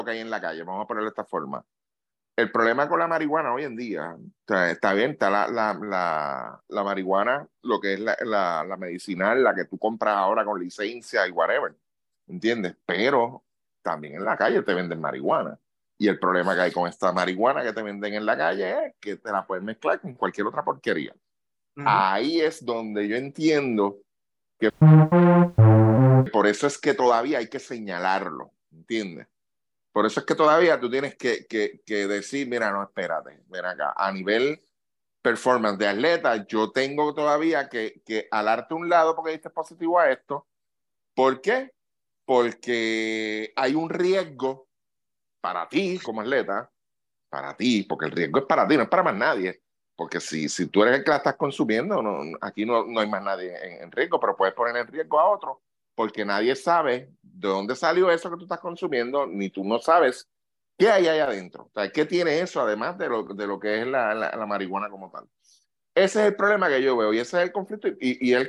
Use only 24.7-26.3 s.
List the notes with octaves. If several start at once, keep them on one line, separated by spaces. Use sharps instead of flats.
D#3
F3
A2
C3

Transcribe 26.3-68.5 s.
por eso es que todavía hay que señalarlo, ¿entiendes? Por eso es que todavía tú tienes que, que, que decir, mira, no, espérate, ven acá, a nivel performance de atleta, yo tengo todavía que, que alarte un lado porque diste positivo a esto. ¿Por qué? Porque hay un riesgo para ti como atleta, para ti, porque el riesgo es para ti, no es para más nadie. Porque si, si tú eres el que la estás consumiendo, aquí no, no hay más nadie en, en riesgo, pero puedes poner en riesgo a otro, porque nadie sabe de dónde salió eso que tú estás consumiendo, ni tú no sabes qué hay ahí adentro. O ¿qué tiene eso además de lo, de lo que es la, la, marihuana como tal? Ese es el problema que yo veo y ese es el conflicto. Y, el